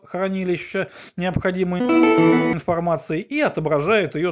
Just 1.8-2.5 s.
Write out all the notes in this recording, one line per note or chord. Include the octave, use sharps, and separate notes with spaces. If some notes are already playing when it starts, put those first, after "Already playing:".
Already playing: B3
E4
A4
E3
B3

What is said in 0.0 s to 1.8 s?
хранилища необходимой